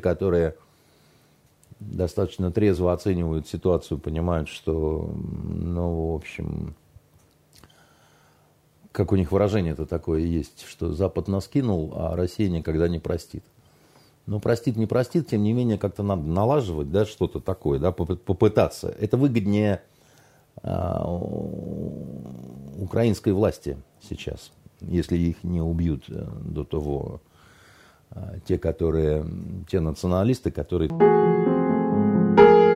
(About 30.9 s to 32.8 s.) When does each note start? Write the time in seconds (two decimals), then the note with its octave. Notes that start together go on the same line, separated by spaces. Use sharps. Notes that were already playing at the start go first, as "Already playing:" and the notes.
Already playing: E3
31.00 A3 F#4 G#4
31.23 F3
31.46 C4
31.69 A3
31.92 G#2
32.15 F3
32.37 A3 G#4 A#4